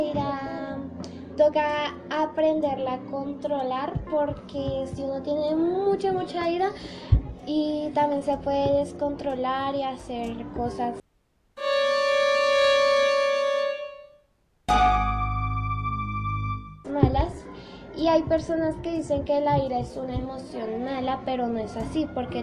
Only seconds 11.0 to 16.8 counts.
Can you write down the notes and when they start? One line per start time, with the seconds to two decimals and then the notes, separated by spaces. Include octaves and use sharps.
11.60 C#5 D5
14.69 G#1 F#5 G#5 D6 D#6